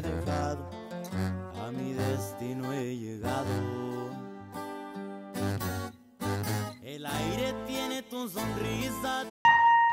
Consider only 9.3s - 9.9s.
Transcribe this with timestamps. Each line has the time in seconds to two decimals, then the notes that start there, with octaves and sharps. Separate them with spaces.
9.45 A#5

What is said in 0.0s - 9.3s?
dejado, a mi destino he llegado. El aire tiene tu sonrisa,